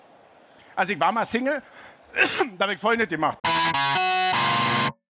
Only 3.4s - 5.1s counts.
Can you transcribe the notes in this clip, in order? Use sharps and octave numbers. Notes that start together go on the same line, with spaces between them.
E2 E3
C#3
F#3 F#4
C#2 A#2